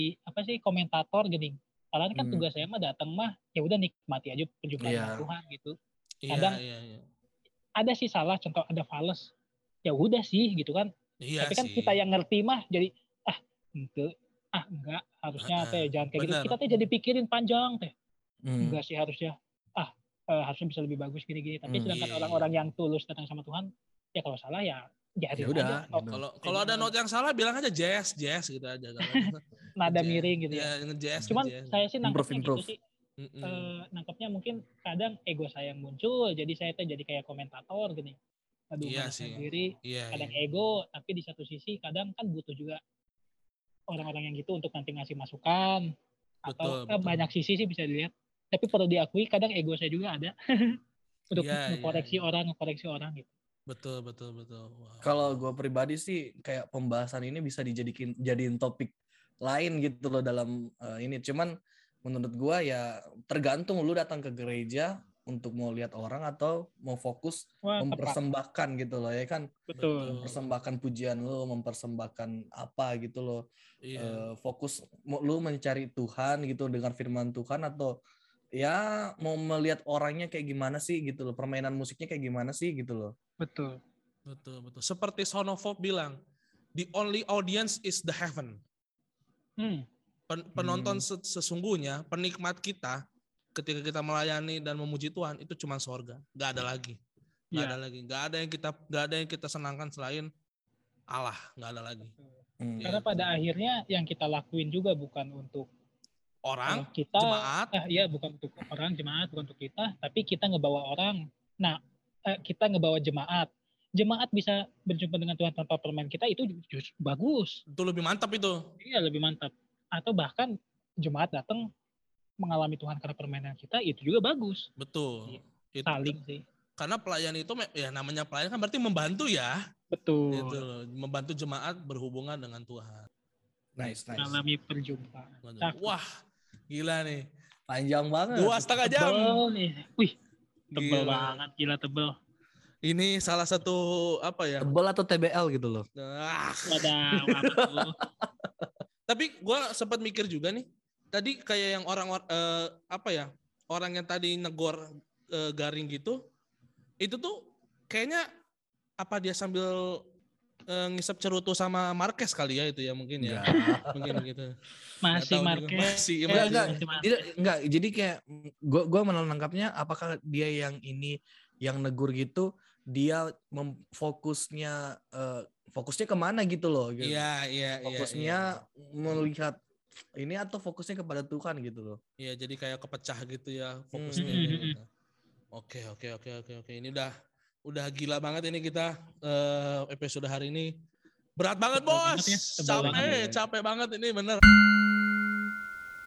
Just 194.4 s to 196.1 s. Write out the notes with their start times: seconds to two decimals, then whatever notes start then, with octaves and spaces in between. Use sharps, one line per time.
194.43 G#3 F6 F#6 C7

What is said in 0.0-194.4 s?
apa sih komentator gini. Padahal kan Hmm. tugas saya mah datang mah ya udah nikmati aja perjumpaan Iya. dengan Tuhan gitu. iya, kadang- iya, iya. Ada sih salah contoh ada fales. Ya udah sih gitu kan. Iya tapi kan sih. kita yang ngerti mah jadi ah ente ah enggak harusnya Ah, teh jangan kayak gitu. benar. Kita teh jadi pikirin panjang teh. Hmm. enggak sih harusnya ah eh, harusnya bisa lebih bagus gini-gini tapi Hmm, sedangkan iya, orang-orang yang tulus datang sama Tuhan ya kalau salah ya jadi Ya udah, Oh, gitu. kalau kalau ada note yang salah bilang aja jazz jazz gitu aja kalau nada Jazz. miring gitu ya ya nge-jazz cuman nge-jazz. saya sih nangkepnya Improve, gitu sih Mm-mm. eh, nangkepnya mungkin kadang ego saya yang muncul jadi saya tuh jadi kayak komentator gini aduh Iya sih. sendiri iya kadang iya. ego tapi di satu sisi kadang kan butuh juga orang-orang yang gitu untuk nanti ngasih masukan Betul, atau eh, betul. banyak sisi sih bisa dilihat tapi perlu diakui kadang ego saya juga ada untuk Iya, ngekoreksi iya, iya. orang ngekoreksi orang gitu betul betul betul Wah. Kalau gue pribadi sih kayak pembahasan ini bisa dijadikan jadiin topik lain gitu loh dalam eh, ini. Cuman menurut gue ya tergantung lu datang ke gereja untuk mau lihat orang atau mau fokus Wah, tepat. mempersembahkan gitu loh ya kan. Betul. Mempersembahkan pujian lu, mempersembahkan apa gitu loh. iya Eh, fokus lu mencari Tuhan gitu dengan firman Tuhan atau ya mau melihat orangnya kayak gimana sih gitu loh. Permainan musiknya kayak gimana sih gitu loh. Betul. Betul, betul. Seperti Sonopop bilang, the only audience is the heaven. Hmm. Pen- penonton se- sesungguhnya, penikmat kita, ketika kita melayani dan memuji Tuhan, itu cuma sorga. Gak ada lagi. Gak Iya. ada lagi. Gak ada yang kita gak ada yang kita senangkan selain Allah. Gak ada lagi. Hmm. Karena pada akhirnya yang kita lakuin juga bukan untuk Orang, kita, jemaat, eh, iya bukan untuk orang jemaat, bukan untuk kita, tapi kita ngebawa orang. Nah, eh, kita ngebawa jemaat. Jemaat bisa berjumpa dengan Tuhan tanpa permain kita itu justru bagus. itu lebih mantap itu. Iya lebih mantap. Atau bahkan jemaat datang mengalami Tuhan karena permainan kita itu juga bagus. Betul. Itu- Saling sih. karena pelayan itu ya namanya pelayan kan berarti membantu ya. Betul. Gitu loh. Membantu jemaat berhubungan dengan Tuhan. Nice, nice. Mengalami perjumpaan. Wah, gila nih. Panjang banget. Dua setengah jam. Tebel nih. Wih, tebel Gila. banget, gila tebel. Ini salah satu apa ya? Tebal atau TBL gitu loh. Ah, tuh? tapi gua sempat mikir juga nih. Tadi kayak yang orang eh, apa ya? Orang yang tadi negor eh, garing gitu. Itu tuh kayaknya apa dia sambil eh, ngisep cerutu sama Marquez kali ya itu ya mungkin ya. Mungkin gitu. Masih. Marquez. Masih, Eh, Enggak, masih. enggak. masih Marquez. Tidak, enggak. Jadi kayak gua gua menangkapnya apakah dia yang ini yang negur gitu dia mem- fokusnya eh, fokusnya ke mana gitu loh gitu. Iya, iya, iya. fokusnya iya. melihat ini atau fokusnya kepada Tuhan gitu loh. Iya, jadi kayak kepecah gitu ya fokusnya. Hmm. gitu. Oke, oke, oke, oke, oke. Ini udah udah gila banget ini kita eh, episode hari ini. Berat banget, Bos. banget ya, capek, banget ya. capek banget ini bener.